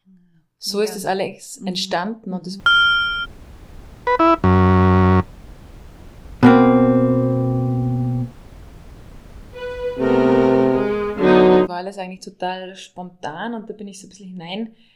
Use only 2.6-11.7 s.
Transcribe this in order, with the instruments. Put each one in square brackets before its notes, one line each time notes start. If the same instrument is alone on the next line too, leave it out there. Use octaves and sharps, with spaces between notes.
[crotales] F6
[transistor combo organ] B4
E4
F#2
[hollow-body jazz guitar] B2 A#3 C4
[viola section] B4
[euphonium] C3 [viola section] A3 B3 A#4
[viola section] G#3
[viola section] D3 B3 D#4 [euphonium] F#3